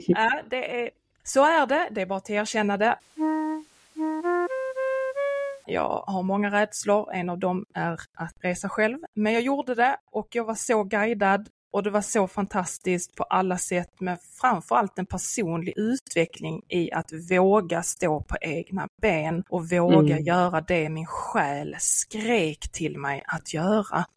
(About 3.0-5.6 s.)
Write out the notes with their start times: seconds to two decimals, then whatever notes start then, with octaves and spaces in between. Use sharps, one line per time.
3.17 D#4
3.97 D#4
4.22 F4
4.48 C5
4.75 C5
5.15 C#5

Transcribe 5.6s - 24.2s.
Jag har många rädslor, en av dem är att resa själv. Men jag gjorde det och jag var så guidad och det var så fantastiskt på alla sätt med framförallt en personlig utveckling i att våga stå på egna ben och våga Mm. göra det min själ skrek till mig att göra.